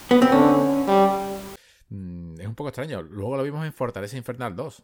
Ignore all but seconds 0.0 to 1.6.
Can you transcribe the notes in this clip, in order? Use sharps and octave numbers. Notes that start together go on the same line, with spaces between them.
B3
C4
D3 C#4
G3